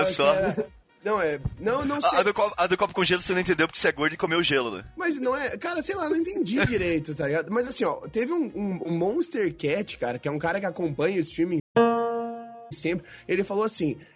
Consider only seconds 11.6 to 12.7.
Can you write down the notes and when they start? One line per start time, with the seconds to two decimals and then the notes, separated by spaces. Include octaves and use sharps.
11.76 A#3